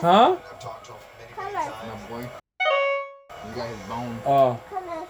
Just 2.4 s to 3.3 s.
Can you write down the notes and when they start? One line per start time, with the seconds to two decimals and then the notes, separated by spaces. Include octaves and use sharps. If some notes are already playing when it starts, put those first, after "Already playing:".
2.60 F#5
2.65 D#5
2.70 C#5